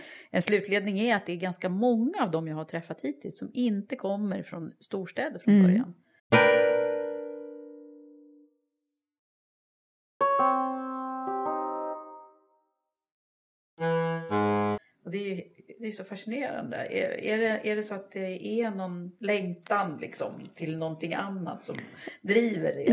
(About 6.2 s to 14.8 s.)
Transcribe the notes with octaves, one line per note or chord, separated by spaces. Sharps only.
D4 A#4 B4 G5
C#5
C4
G4
D#4
E3
G#2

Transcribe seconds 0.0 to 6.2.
en slutledning är att det är ganska många av dem jag har träffat hittills som inte kommer från storstäder från Mm. början.